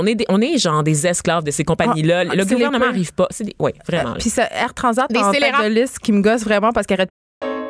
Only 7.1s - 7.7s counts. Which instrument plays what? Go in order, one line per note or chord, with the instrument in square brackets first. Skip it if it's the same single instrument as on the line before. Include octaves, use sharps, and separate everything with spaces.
[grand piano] C4 D#4 A4 C#5